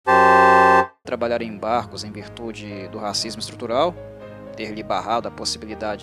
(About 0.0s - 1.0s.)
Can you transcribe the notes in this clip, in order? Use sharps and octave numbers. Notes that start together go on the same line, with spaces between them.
F#2 G4 C5 A5